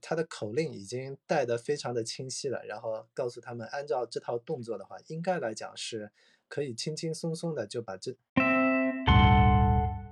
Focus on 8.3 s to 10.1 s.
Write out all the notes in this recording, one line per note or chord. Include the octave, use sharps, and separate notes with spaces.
C4 E5
D1 B1 G2 A4 F#5 C6